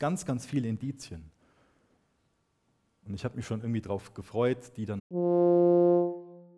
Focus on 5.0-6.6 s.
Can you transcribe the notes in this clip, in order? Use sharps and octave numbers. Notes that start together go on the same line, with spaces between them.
F3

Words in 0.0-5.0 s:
ganz, ganz viele Indizien. Und ich habe mich schon irgendwie darauf gefreut, die dann